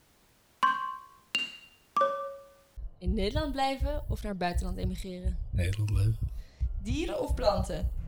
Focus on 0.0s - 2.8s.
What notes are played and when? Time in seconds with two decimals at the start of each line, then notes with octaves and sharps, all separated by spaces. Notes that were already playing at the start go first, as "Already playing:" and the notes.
0.63 C6 C#6 G6
1.35 F7
1.97 C#5 D6